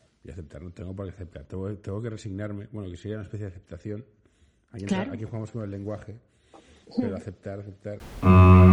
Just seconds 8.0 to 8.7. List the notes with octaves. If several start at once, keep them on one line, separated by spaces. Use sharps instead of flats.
F#2